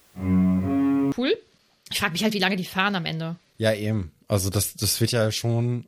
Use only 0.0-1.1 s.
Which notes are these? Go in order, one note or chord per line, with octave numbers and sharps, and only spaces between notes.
F#2
C#3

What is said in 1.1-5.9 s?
cool. Ich frage mich halt, wie lange die fahren am Ende. Ja, eben. Also das, das wird ja schon,